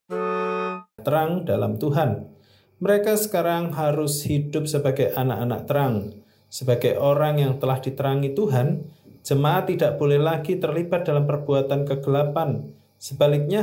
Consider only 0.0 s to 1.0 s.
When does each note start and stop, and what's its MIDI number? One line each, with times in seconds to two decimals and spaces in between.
0.11 0.74 54
0.11 0.80 57
0.11 0.67 69
0.11 0.80 81
0.11 0.80 87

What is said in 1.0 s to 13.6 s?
terang dalam Tuhan. Mereka sekarang harus hidup sebagai anak-anak terang, sebagai orang yang telah diterangi Tuhan. Jemaat tidak boleh lagi terlibat dalam perbuatan kegelapan, sebaliknya